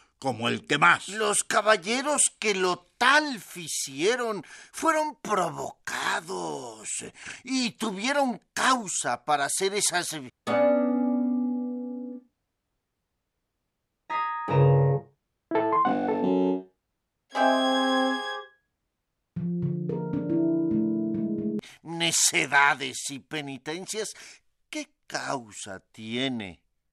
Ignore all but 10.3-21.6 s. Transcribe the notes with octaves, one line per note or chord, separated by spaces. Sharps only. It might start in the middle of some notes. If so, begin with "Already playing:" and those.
B3 C#4 D4
A#5 D#6 G#6 B6 C7
G1 C#3 F4 A#4 A#5 E7
E4 A4
C6
G1 F#5
A4
F#2
G#3 C4 G4 G#4 C5 E5 G5 G#6
F3
D3
A#4
D4
E4
A3
G#3
A3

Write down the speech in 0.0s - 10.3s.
como el que más. Los caballeros que lo tal ficieron fueron provocados y tuvieron causa para hacer esas